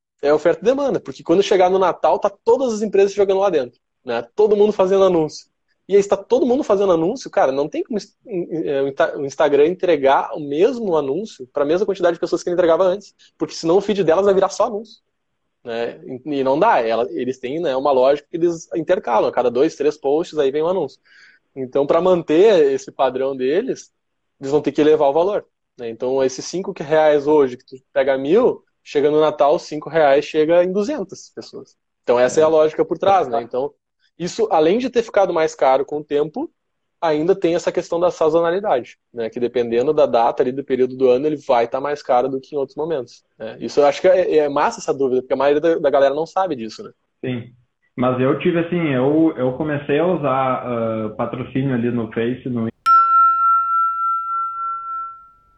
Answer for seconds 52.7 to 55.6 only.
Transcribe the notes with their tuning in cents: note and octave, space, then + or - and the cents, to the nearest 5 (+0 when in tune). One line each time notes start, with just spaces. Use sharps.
E6 +40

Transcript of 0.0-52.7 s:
É oferta e demanda, porque quando chegar no Natal, tá todas as empresas jogando lá dentro, né? Todo mundo fazendo anúncio. E aí está todo mundo fazendo anúncio, cara, não tem como é, o Instagram entregar o mesmo anúncio para a mesma quantidade de pessoas que ele entregava antes, porque senão o feed delas vai virar só anúncio. Né? E não dá, eles têm né, uma lógica que eles intercalam, a cada dois, três posts aí vem um anúncio. Então, para manter esse padrão deles, eles vão ter que elevar o valor. Né? Então, esses cinco reais hoje que tu pega mil, chega no Natal, cinco reais chega em 200 pessoas. Então, essa é, é a lógica por trás. Né? Então, isso, além de ter ficado mais caro com o tempo, ainda tem essa questão da sazonalidade, né? Que dependendo da data ali do período do ano, ele vai estar tá mais caro do que em outros momentos. Né? Isso eu acho que é, é, massa essa dúvida, porque a maioria da, da, galera não sabe disso, né? Sim. Mas eu tive assim, eu, eu comecei a usar uh, patrocínio ali no Face, no